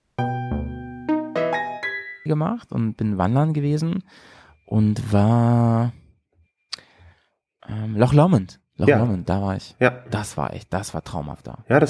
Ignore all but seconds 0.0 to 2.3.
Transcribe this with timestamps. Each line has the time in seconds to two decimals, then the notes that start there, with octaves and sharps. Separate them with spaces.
0.18 B2 G5
0.51 D2
1.09 D#4
1.36 E3 D#5 E5
1.53 G#5 A#6
1.83 G#6 B6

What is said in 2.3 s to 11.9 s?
gemacht und bin wandern gewesen und war ähm, Loch Lomond. Loch Ja. Lomond, da war ich. Ja. Das war echt, das war traumhaft da. Ja, das